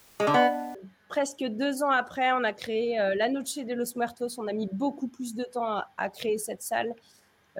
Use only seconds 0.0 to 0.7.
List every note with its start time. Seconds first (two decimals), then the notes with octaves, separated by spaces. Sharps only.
0.20 G#3
0.27 D3
0.34 B3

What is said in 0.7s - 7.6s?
presque deux ans après, on a créé La Noche de los Muertos. On a mis beaucoup plus de temps à, créer cette salle,